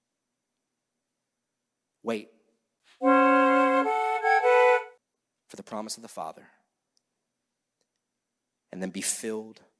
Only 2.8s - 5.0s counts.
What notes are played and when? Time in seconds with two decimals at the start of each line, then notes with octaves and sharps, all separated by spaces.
3.02 C#4 C5 F#5
3.84 A4 F#5
4.23 A4 F#5 G5 G#6
4.42 A4 B4 F#5 A5